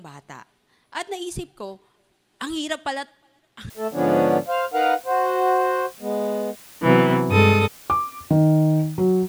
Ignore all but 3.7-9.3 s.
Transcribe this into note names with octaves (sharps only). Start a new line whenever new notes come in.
A3 A4
G#2 D3 F3 B3 C#4 D4
C5 F5
D#4 A#4 B4 F5 F#5
F#4 C5
G#3 B3
C3 E3 F#3 B3
G2 G#3 A4 D#6
D6
D#3
F#3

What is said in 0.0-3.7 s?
bata. At naisip ko, ang hirap pala, ang